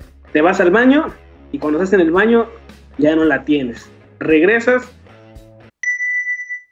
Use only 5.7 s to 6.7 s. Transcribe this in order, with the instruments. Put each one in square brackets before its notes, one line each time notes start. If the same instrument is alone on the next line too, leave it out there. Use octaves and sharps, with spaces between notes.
[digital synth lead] B6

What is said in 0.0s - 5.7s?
te vas al baño y cuando estás en el baño ya no la tienes. Regresas